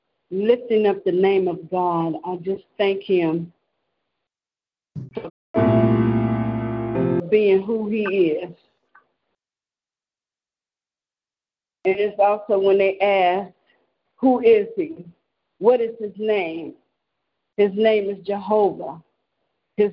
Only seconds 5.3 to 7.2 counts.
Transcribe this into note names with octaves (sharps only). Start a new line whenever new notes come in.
C2 A#2 A3 E4
C3 F3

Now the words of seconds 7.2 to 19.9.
being who He is. And it's also when they ask, Who is He? What is His name? His name is Jehovah. His